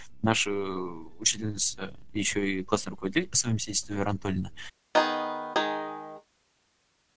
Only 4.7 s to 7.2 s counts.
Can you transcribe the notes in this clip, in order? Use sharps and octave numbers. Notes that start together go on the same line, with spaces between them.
D#3 B3 D#4 G#4
D#3 G#3 D#4 G#4